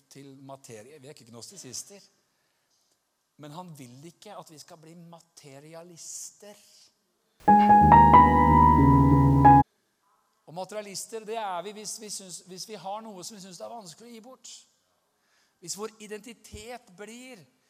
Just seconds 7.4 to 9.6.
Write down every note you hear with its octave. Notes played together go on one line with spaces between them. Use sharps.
G#3 G#5
G#5
D#2
A#5
B3 B5
D#2
C#3
C#3
C#3 G#5